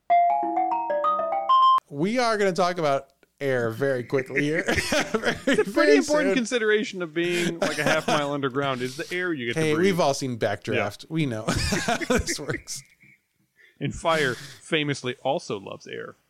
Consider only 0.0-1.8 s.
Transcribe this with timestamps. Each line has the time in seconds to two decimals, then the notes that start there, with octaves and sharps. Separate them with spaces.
0.10 F5
0.30 G#5
0.43 E4
0.56 F#5
0.71 A#5
0.90 D5
1.04 D#6
1.19 E5
1.32 G5
1.49 C6
1.62 C6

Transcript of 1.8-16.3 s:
we are going to talk about air very quickly here. very, Pretty important soon. consideration of being like a half mile underground is the air you get Hey, to breathe. we've all seen Backdraft. We know how this works. and fire famously also loves air.